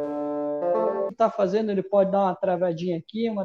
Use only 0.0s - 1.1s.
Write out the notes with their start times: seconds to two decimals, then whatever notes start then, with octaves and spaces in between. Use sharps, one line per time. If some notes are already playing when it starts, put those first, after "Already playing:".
Already playing: D3
0.61 F3
0.74 A3
0.86 G3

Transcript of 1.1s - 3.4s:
está fazendo, ele pode dar uma travadinha aqui, uma